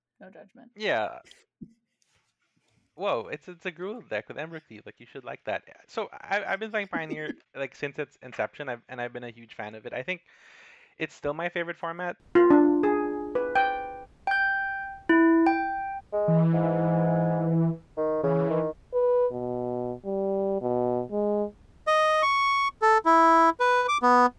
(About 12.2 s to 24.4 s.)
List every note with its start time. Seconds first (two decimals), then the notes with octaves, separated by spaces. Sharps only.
12.35 F4
12.50 D4
12.83 G#4
13.35 B4
13.55 G5
14.27 G5 G6
15.09 E4
15.46 G5
16.13 G#3
16.28 E3
16.53 G#2
17.97 D#3
18.23 C#3 E3
18.50 D#3
18.94 B4
19.32 B2
20.05 G3
20.61 B2
21.11 G#3
21.87 D#5
22.22 C#6
22.82 A4
23.05 E4
23.60 B4
23.88 D6
24.02 B3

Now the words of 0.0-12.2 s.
No judgment. Yeah. Whoa, it's it's a Gruul deck with Ember. Like you should like that. So I, I've been playing Pioneer like since its inception. I've and I've been a huge fan of it. I think it's still my favorite format.